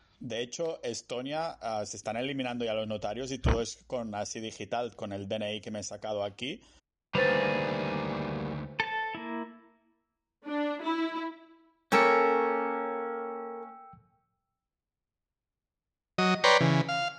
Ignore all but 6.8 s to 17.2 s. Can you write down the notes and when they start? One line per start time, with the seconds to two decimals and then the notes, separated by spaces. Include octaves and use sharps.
7.15 D2 D#3 G3 A#3 G#4 B4 C5 A6
8.80 A4 A5
9.15 A#3 E4
10.45 D4
10.83 E4
11.92 A#3 C#4 A4 A#4 C#5 G5 E6 C#7
16.18 F#3 D#5
16.44 B4 C#5 D5 G5 A#5 C6
16.61 C#3 E3
16.89 F5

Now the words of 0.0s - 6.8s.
De hecho, Estonia ah, se están eliminando ya los notarios y todo es con así digital, con el DNI que me he sacado aquí.